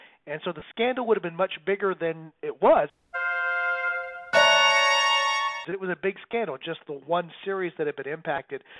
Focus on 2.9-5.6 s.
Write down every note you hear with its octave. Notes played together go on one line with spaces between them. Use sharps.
C5 F5
C#5 D5 E5 A5 A#5 C#6 F#6